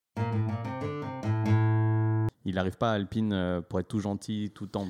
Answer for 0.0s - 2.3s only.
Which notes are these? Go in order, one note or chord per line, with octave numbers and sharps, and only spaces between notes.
A#2
A2
A#2
C3
D3
C3
A2
A2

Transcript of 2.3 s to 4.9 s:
Il n'arrive pas à Alpine euh, pour être tout gentil tout temps.